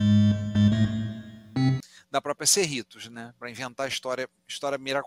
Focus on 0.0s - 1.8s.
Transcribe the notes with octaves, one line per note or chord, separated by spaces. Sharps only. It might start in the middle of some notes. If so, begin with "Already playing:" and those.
Already playing: G#2 G#3
G#2 G#3
A2 A3
C3 C4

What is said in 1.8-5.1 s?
da própria Cerritos, né? Para inventar história, história,